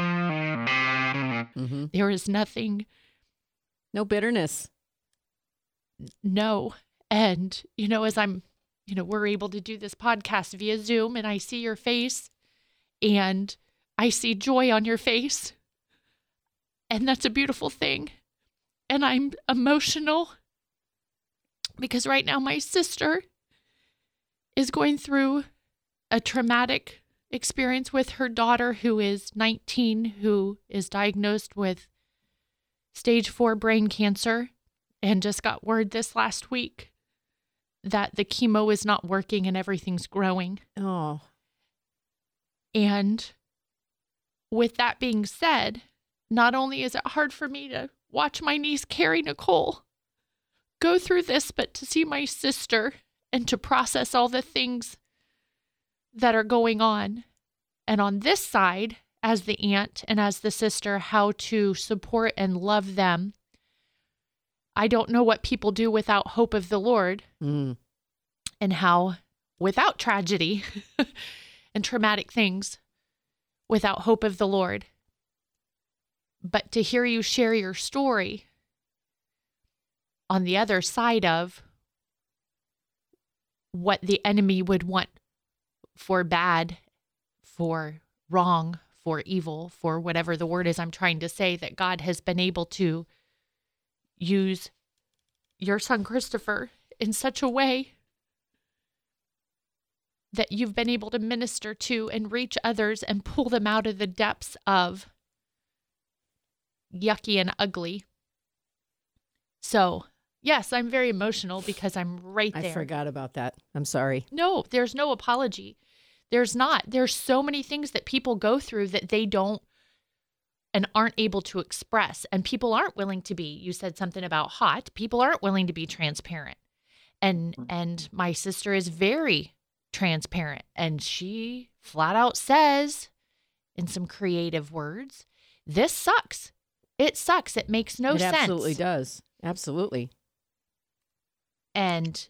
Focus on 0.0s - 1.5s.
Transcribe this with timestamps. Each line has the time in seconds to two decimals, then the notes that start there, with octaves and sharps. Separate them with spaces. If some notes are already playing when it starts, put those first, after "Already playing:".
Already playing: F3
0.29 D#3
0.55 A#2
0.67 C3
1.14 C#3
1.22 C3
1.31 A#2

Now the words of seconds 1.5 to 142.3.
Mm-hmm. There is nothing, No bitterness. no. And, you know, as I'm, you know, we're able to do this podcast via Zoom and I see your face and I see joy on your face. And that's a beautiful thing. And I'm emotional because right now my sister is going through a traumatic experience with her daughter, who is 19, who is diagnosed with stage four brain cancer, and just got word this last week that the chemo is not working and everything's growing. Oh, And with that being said, not only is it hard for me to watch my niece Carrie Nicole go through this, but to see my sister and to process all the things that are going on. And on this side, as the aunt and as the sister, how to support and love them. I don't know what people do without hope of the Lord mm. and how without tragedy and traumatic things, without hope of the Lord. But to hear you share your story on the other side of what the enemy would want for bad, for wrong, for evil, for whatever the word is I'm trying to say, that God has been able to use your son Christopher in such a way that you've been able to minister to and reach others and pull them out of the depths of yucky and ugly. So, yes, I'm very emotional because I'm right there. I forgot about that. I'm sorry. No, there's no apology. There's not. There's so many things that people go through that they don't and aren't able to express. And people aren't willing to be. You said something about hot. People aren't willing to be transparent. And mm. and my sister is very transparent and she flat out says in some creative words, this sucks. It sucks. It makes no it sense. absolutely does. Absolutely. And